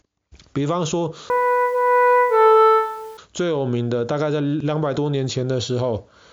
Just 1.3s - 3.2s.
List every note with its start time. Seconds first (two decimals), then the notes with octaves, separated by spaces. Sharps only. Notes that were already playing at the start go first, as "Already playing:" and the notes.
Already playing: B4
1.74 B4
2.32 A4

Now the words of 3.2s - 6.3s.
最有名的，大概在两百多年前的时候，